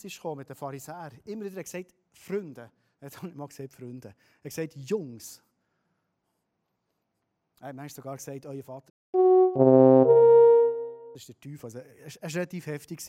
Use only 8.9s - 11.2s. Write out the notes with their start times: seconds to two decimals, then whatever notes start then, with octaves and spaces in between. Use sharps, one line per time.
9.14 F#4
9.56 C3
10.06 A#4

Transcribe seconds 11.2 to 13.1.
ist der Teufel. Also, er war relativ heftig